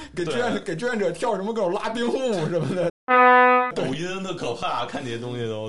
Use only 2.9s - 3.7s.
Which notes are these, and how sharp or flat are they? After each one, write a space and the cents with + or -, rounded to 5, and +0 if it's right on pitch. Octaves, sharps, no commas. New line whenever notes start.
B3 +20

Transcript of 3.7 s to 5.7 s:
抖音的可怕，看这些东西都。